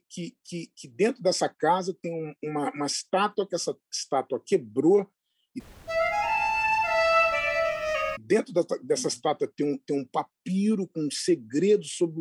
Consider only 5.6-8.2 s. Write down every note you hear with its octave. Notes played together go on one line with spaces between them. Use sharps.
E5
F5
G#5
A#5
A5
F5
E5
D5
E5
D#5
D#5
C#5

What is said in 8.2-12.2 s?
dentro da, dessa estátua tem um, tem um papiro com um segredo sobre